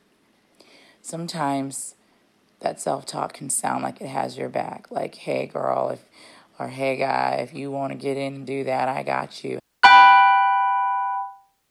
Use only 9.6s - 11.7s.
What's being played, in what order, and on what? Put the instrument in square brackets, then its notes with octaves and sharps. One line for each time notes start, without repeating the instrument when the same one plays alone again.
[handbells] G5 B5 F#6